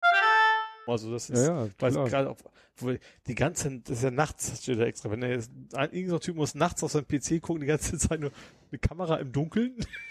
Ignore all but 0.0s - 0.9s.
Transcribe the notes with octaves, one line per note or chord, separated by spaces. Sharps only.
F5
G4
A4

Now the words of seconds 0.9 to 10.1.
Also das ist, Ja, ja, weiß klar. gerade, ob- wo die ganze, das ist ja nachts, steht da extra. Wenn er jetzt, ein, irgendein Typ muss nachts auf seinem PC gucken, die ganze Zeit nur eine Kamera im Dunkeln.